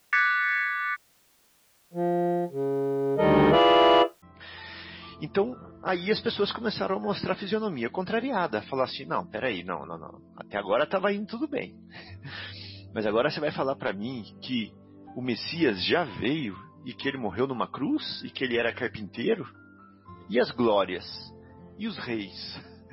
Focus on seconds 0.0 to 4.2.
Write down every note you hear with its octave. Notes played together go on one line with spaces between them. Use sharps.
D6 F#6 G#6 A6 B6 C#7
F3
C#3
D2 D#3 G3 A4 A#4 D#5
E4 F4 G#4 B4 D5 E5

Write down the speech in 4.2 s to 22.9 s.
Então, aí as pessoas começaram a mostrar fisionomia contrariada, falar assim: não, peraí, não, não, não, até agora estava indo tudo bem. Mas agora você vai falar para mim que o Messias já veio e que ele morreu numa cruz e que ele era carpinteiro? E as glórias? E os reis?